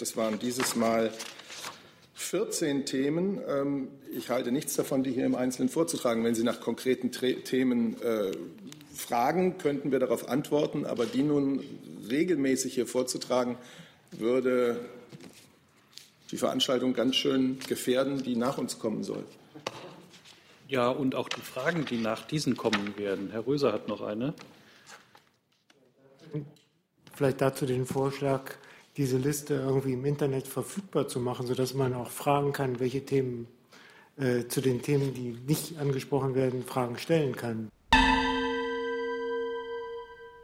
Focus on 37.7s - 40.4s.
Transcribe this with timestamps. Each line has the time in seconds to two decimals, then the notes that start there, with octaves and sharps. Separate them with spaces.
37.93 C4 A#4 A5 B5 G6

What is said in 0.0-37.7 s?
Das waren dieses Mal 14 Themen. Ähm, ich halte nichts davon, die hier im Einzelnen vorzutragen. Wenn Sie nach konkreten Themen äh, fragen, könnten wir darauf antworten. Aber die nun regelmäßig hier vorzutragen, würde die Veranstaltung ganz schön gefährden, die nach uns kommen soll. Ja, und auch die Fragen, die nach diesen kommen werden. Herr Röser hat noch eine. Vielleicht dazu den Vorschlag, diese Liste irgendwie im Internet verfügbar zu machen, sodass man auch fragen kann, welche Themen äh, zu den Themen, die nicht angesprochen werden, Fragen stellen kann.